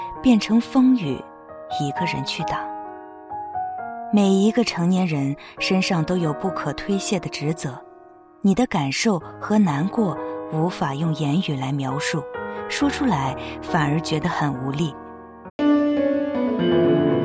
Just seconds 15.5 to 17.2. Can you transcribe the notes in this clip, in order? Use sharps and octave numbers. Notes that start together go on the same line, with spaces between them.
D4
C#4
B3
A3
F3
E3
D3
C#3
B2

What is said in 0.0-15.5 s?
变成风雨，一个人去挡。每一个成年人身上都有不可推卸的职责，你的感受和难过无法用言语来描述。说出来反而觉得很无力。